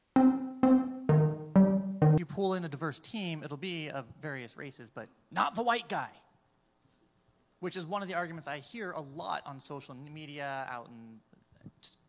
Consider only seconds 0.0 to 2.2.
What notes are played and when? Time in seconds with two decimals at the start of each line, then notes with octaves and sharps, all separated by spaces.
0.16 C4
0.63 C4
1.09 D#3
1.56 G3
2.02 D#3